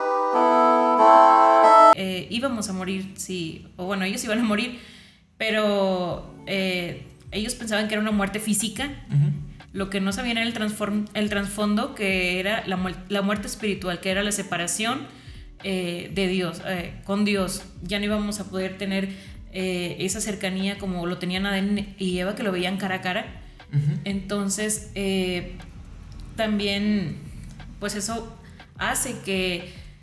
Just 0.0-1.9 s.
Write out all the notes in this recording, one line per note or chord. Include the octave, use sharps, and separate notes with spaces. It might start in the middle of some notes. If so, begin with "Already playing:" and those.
Already playing: D#4 G4 B4
B3 E4 A4
A3 C4 E4 A4
D#4 A4 E5